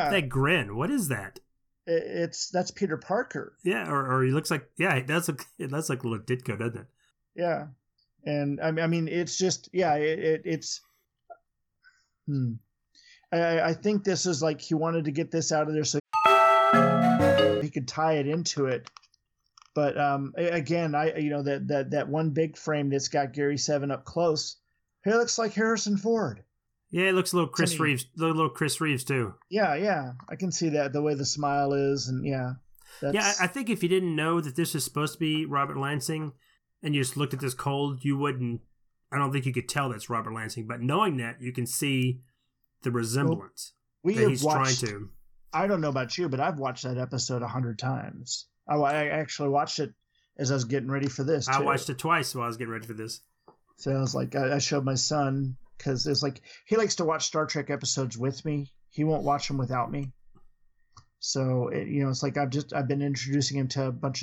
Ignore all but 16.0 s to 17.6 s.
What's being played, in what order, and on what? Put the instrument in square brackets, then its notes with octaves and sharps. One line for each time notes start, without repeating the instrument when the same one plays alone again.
[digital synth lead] A5 [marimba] D#6
[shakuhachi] G4 [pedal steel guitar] E5
[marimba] C#3 F3 C5 [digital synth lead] A#3 [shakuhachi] G#4
[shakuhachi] F#5
[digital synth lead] G2 [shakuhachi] C#5
[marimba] D#4 G#4 C5